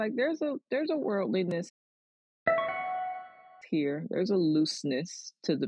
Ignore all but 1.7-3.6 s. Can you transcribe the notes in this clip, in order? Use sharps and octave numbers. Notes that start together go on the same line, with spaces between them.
E5
C#6
F#5